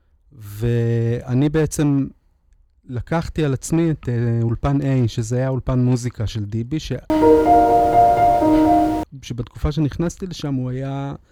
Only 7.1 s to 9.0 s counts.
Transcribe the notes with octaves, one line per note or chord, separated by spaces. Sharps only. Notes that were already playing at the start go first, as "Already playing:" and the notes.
Already playing: D#4
A#4
F5
F5
F5
F5
D#4
F5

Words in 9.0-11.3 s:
שבתקופה שנכנסתי לשם הוא היה